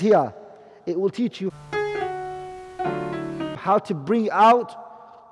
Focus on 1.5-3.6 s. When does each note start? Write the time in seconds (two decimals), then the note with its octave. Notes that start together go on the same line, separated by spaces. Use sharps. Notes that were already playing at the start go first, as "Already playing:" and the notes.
Already playing: D3
1.73 G#4
1.95 G4
2.01 F#4
2.79 F#4
2.84 D3 F#3 A3 D4 F4
3.13 E4
3.40 D#4